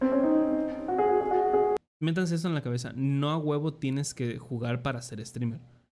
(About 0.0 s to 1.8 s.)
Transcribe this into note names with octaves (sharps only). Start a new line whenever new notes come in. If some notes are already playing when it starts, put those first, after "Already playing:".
C4
C#4
D#4
F#4
G#4
F#4
G#4
F#4
G#4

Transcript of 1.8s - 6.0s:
métanse esto en la cabeza. No a huevo tienes que jugar para ser streamer.